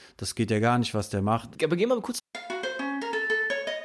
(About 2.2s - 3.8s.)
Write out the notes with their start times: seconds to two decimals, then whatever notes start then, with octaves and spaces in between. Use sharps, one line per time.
2.35 F5
2.50 F#4
2.63 C5
2.79 C#4
3.01 A#4
3.13 A4
3.30 A4
3.50 C#5
3.67 D#5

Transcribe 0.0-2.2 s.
das geht ja gar nicht, was der macht. Aber gehen wir mal kurz